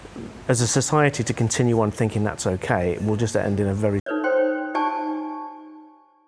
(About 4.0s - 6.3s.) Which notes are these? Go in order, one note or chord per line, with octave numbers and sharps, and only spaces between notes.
D#4 A4 B4 C#5 D5
C5 C#5 G5 C6
D#4 G4 D5 G#5 A5 C#6